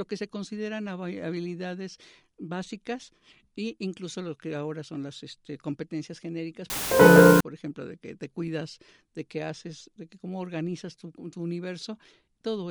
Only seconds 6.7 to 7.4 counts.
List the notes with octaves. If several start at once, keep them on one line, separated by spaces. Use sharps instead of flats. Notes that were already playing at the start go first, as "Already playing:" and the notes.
C5
D3 F3 G#3 A4 B4
A#4 C5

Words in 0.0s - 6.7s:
lo que se consideran habilidades básicas e incluso lo que ahora son las este, competencias genéricas,